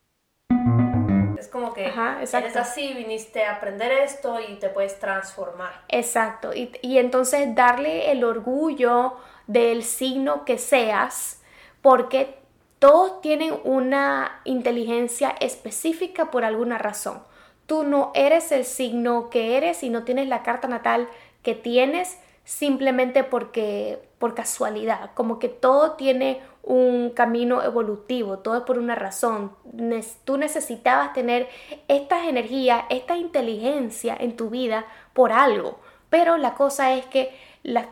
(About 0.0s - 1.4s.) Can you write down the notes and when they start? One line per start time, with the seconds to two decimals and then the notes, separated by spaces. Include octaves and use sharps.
0.50 B3
0.66 A#2
0.79 B3
0.94 G#2
1.09 G2
1.21 G#2